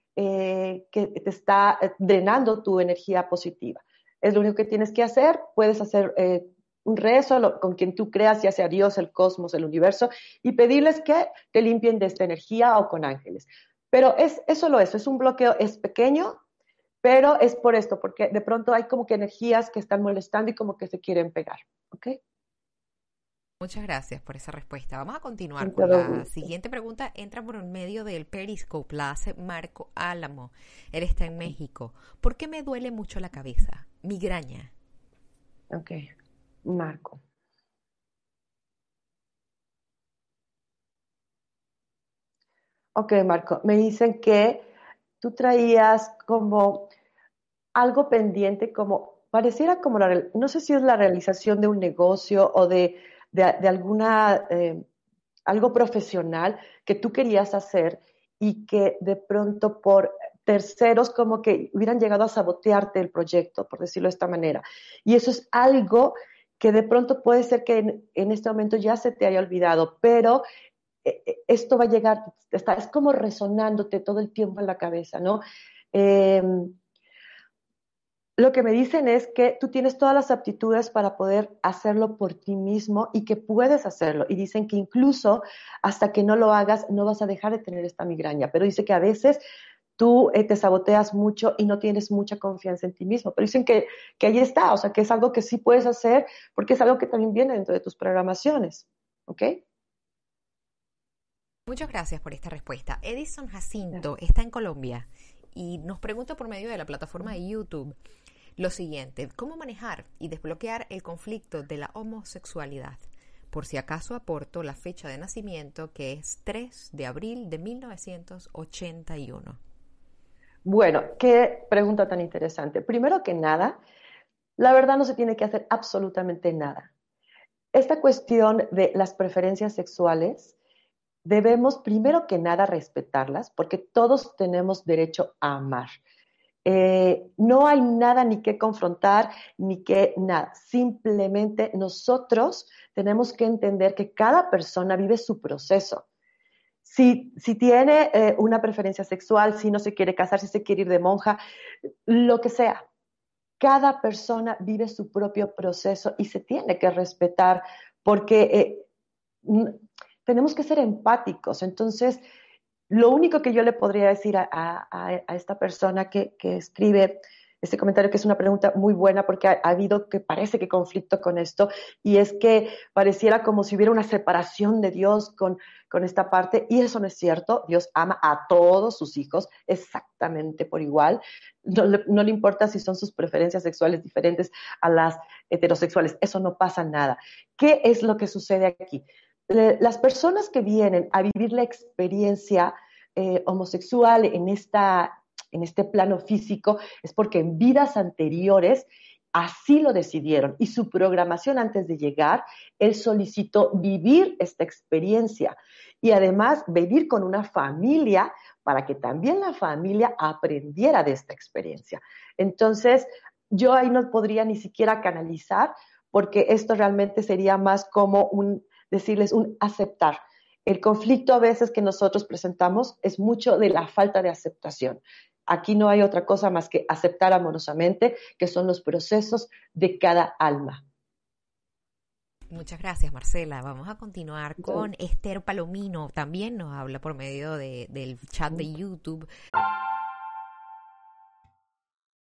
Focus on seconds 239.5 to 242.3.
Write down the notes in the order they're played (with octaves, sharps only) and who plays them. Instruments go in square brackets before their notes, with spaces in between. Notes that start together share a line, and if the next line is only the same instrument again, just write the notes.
[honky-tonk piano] G5 A5 C6 F6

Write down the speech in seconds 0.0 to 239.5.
eh, que te está eh, drenando tu energía positiva. Es lo único que tienes que hacer. Puedes hacer eh, un rezo con quien tú creas, ya sea Dios, el cosmos, el universo, y pedirles que te limpien de esta energía o con ángeles. Pero es, es solo eso, es un bloqueo, es pequeño, pero es por esto, porque de pronto hay como que energías que están molestando y como que se quieren pegar. ¿Ok? Muchas gracias por esa respuesta. Vamos a continuar con la siguiente pregunta. Entra por un medio del Periscope, la hace Marco Álamo. Él está en México. ¿Por qué me duele mucho la cabeza? Migraña. Ok. Marco. Ok, Marco, me dicen que tú traías como algo pendiente, como pareciera como la, no sé si es la realización de un negocio o de, de, alguna, eh, algo profesional que tú querías hacer y que de pronto por terceros como que hubieran llegado a sabotearte el proyecto, por decirlo de esta manera. Y eso es algo que de pronto puede ser que en, este momento ya se te haya olvidado, pero eh, eh, esto va a llegar, está, es como resonándote todo el tiempo en la cabeza, ¿no? Em, lo que me dicen es que tú tienes todas las aptitudes para poder hacerlo por ti mismo y que puedes hacerlo. Y dicen que incluso hasta que no lo hagas no vas a dejar de tener esta migraña. Pero dice que a veces tú eh, te saboteas mucho y no tienes mucha confianza en ti mismo. Pero dicen que, que ahí está, o sea, que es algo que sí puedes hacer porque es algo que también viene dentro de tus programaciones. ¿Ok? Muchas gracias por esta respuesta. Edison Jacinto está en Colombia y nos pregunta por medio de la plataforma de YouTube lo siguiente, ¿cómo manejar y desbloquear el conflicto de la homosexualidad? Por si acaso aporto la fecha de nacimiento que es 3 de abril de 1981. Bueno, qué pregunta tan interesante. Primero que nada, la verdad no se tiene que hacer absolutamente nada. Esta cuestión de las preferencias sexuales, debemos primero que nada respetarlas porque todos tenemos derecho a amar. Eh, no hay nada ni que confrontar, ni que nada. Simplemente nosotros tenemos que entender que cada persona vive su proceso si, si tiene eh, una preferencia sexual, si no se quiere casar, si se quiere ir de monja, lo que sea. Cada persona vive su propio proceso y se tiene que respetar porque eh, tenemos que ser empáticos. Entonces, lo único que yo le podría decir a, esta persona que, escribe este comentario que es una pregunta muy buena porque ha, habido que parece que conflicto con esto y es que pareciera como si hubiera una separación de Dios con, esta parte y eso no es cierto. Dios ama a todos sus hijos exactamente por igual. No le importa si son sus preferencias sexuales diferentes a las heterosexuales. Eso no pasa nada. ¿Qué es lo que sucede aquí? Las personas que vienen a vivir la experiencia eh, homosexual en esta en este plano físico es porque en vidas anteriores así lo decidieron y su programación antes de llegar, él solicitó vivir esta experiencia y además vivir con una familia para que también la familia aprendiera de esta experiencia. Entonces, yo ahí no podría ni siquiera canalizar porque esto realmente sería más como un, decirles, un aceptar. El conflicto a veces que nosotros presentamos es mucho de la falta de aceptación. Aquí no hay otra cosa más que aceptar amorosamente, que son los procesos de cada alma. Muchas gracias, Marcela. Vamos a continuar con Esther Palomino. También nos habla por medio del chat de YouTube.